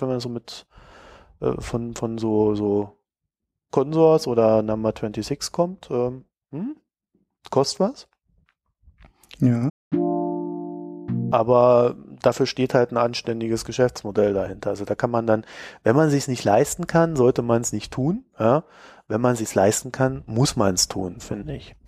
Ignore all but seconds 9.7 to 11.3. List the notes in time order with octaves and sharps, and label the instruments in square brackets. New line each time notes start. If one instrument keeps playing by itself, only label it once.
[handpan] F3 A3 D4 F4
B2 F#3 A#3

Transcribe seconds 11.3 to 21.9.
Aber dafür steht halt ein anständiges Geschäftsmodell dahinter. Also da kann man dann, wenn man sich nicht leisten kann, sollte man es nicht tun. Ja? Wenn man sich leisten kann, muss man es tun, finde ich.